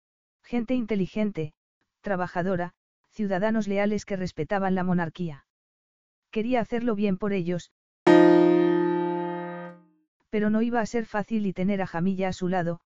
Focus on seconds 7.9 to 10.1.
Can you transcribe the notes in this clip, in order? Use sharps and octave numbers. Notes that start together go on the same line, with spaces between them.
F3 D#4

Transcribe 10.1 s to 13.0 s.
pero no iba a ser fácil y tener a Jamilla a su lado,